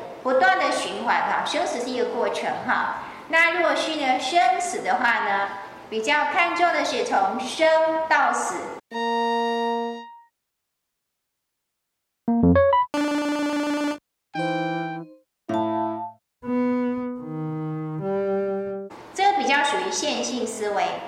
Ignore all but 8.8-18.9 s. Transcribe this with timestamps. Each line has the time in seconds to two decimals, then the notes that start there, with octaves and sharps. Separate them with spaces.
8.93 A#3 A#5
12.28 A#3
12.43 F2
12.55 C#5
12.73 B5
12.94 D4
14.35 E3 D#4 C5 G5
15.49 A2 E4 F5 A5
16.46 B3
17.20 D#3
18.01 G3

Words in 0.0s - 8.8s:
不断的循环哈。生死是一个过程哈。那如果是呢生死的话呢，比较看重的是从生到死，